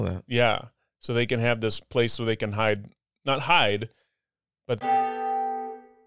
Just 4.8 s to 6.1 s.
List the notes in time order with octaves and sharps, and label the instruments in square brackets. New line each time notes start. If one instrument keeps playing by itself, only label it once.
[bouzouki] B3 G4 A4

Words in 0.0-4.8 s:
that. yeah. So they can have this place where they can hide, not hide, but